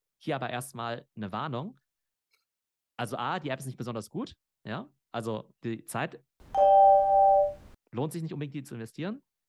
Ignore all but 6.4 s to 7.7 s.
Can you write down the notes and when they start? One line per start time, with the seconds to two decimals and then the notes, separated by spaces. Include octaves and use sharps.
6.55 D5 G5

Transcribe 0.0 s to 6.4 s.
Hier aber erstmal eine Warnung. Also A, die App ist nicht besonders gut. Ja, also die Zeit